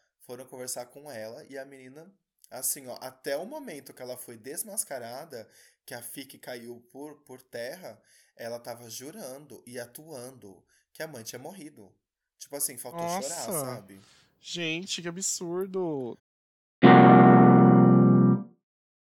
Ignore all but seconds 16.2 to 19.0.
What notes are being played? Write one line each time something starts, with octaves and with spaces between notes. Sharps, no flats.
C3 F3 G3 A#3 F#4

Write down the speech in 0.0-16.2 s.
Foram conversar com ela. E a menina, assim, ó, até o momento que ela foi desmascarada, que a FIC caiu por, por terra, ela tava jurando e atuando que a mãe tinha morrido. Tipo assim, faltou Nossa. chorar, sabe? Gente, que absurdo.